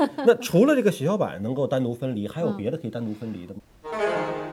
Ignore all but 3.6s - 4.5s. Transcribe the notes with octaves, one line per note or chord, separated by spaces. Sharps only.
D#3
A3
G#3
F3
D#3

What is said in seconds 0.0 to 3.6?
那除了这个血小板能够单独分离，还有别的可以单独分离的吗？。